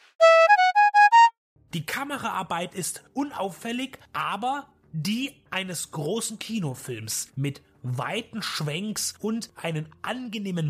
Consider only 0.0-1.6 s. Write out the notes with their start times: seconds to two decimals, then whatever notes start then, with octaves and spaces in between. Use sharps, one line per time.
0.20 E5
0.48 G#5
0.57 F#5
0.75 G#5
0.94 G#5
1.12 A#5